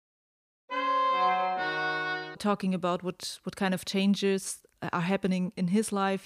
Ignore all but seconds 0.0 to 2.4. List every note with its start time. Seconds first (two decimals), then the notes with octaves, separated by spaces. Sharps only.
0.71 C#4 C5
1.15 F#3
1.57 D#3 F#4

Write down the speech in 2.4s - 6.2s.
talking about what what kind of changes are happening in his life.